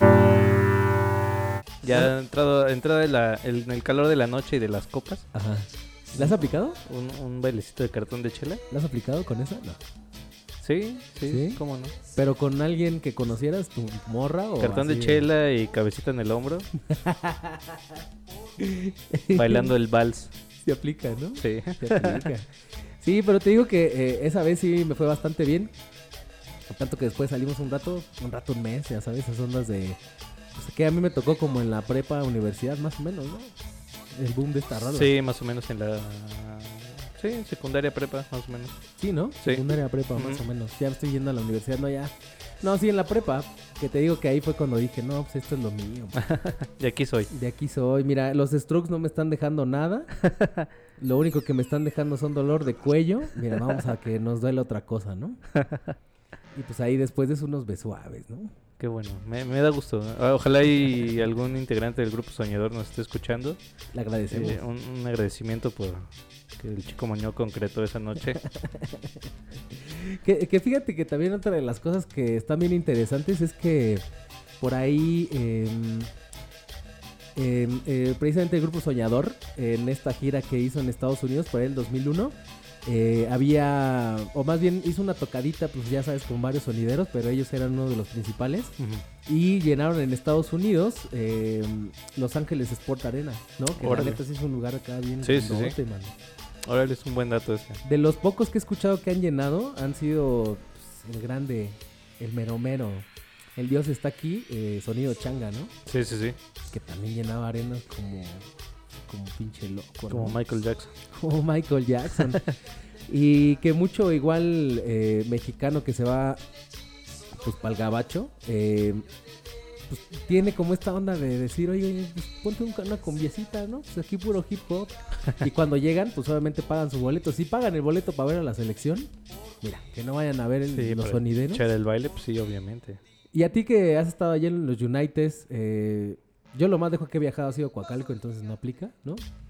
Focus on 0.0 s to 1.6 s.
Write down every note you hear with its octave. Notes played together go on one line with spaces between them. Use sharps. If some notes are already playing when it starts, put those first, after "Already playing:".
Already playing: G2 A#2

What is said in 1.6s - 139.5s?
Ya entrado, entrada de la, el- en el calor de la noche y de las copas, Ajá. ¿La has aplicado? un, un bailecito de cartón de chela. ¿La has aplicado con esa? No. Sí, sí, ¿Sí? cómo no. ¿Pero con alguien que conocieras, tu morra o Cartón de chela y cabecita en el hombro, bailando el vals. Se aplica, ¿no? Sí. Se aplica. Sí, pero te digo que eh, esa vez sí me fue bastante bien. Tanto que después salimos un rato, un rato, un mes, ya sabes, esas ondas de... Pues que a mí me tocó como en la prepa universidad, más o menos, ¿no? El boom de esta rola. Sí, más o menos en la... Sí, secundaria prepa, más o menos. Sí, ¿no? Sí. Secundaria prepa, más o menos. Ya estoy yendo a la universidad, no, ya. No, sí, en la prepa. Que te digo que ahí fue cuando dije, no, pues esto es lo mío. Y aquí soy. De aquí soy. Mira, los strokes no me están dejando nada. Lo único que me están dejando son dolor de cuello. Mira, vamos a que nos duele otra cosa, ¿no? Y pues ahí después de eso unos besuaves, ¿no? Qué bueno, me, me da gusto. Ah, Ojalá y algún integrante del grupo Soñador nos esté escuchando. Le agradecemos. Eh, un, un agradecimiento por que el chico Moñó concretó esa noche. Que, que fíjate que también otra de las cosas que están bien interesantes es que por ahí, em, em, eh, precisamente el grupo Soñador, en esta gira que hizo en Estados Unidos por ahí el 2001, eh, había, o más bien hizo una tocadita, pues ya sabes, con varios sonideros, pero ellos eran uno de los principales. Y llenaron en Estados Unidos em, Los Ángeles Sport Arena, ¿no? Que Órale. la neta sí es un lugar acá bien Sí, sí, sí. grandote, mano. Órale, es un buen dato ese. De los pocos que he escuchado que han llenado, han sido pues, el grande, el mero mero. El Dios está aquí, eh, sonido changa, ¿no? Sí, sí, sí. Que también llenaba arenas como, como pinche loco, Como ¿no? Michael Jackson. Como Michael Jackson. y que mucho igual eh, mexicano que se va pues para el gabacho, eh, pues tiene como esta onda de decir, oye, oye, pues, ponte un- una combiecita, ¿no? Pues aquí puro hip hop. y cuando llegan, pues obviamente pagan su boleto. Si pagan el boleto para ver a la selección, mira, que no vayan a ver el- Sí, los sonideros. Echar el baile, pues sí, obviamente. Y a ti que has estado allá en los Uniteds, eh, yo lo más dejo que he viajado ha sido Coacalco, entonces no aplica, ¿no?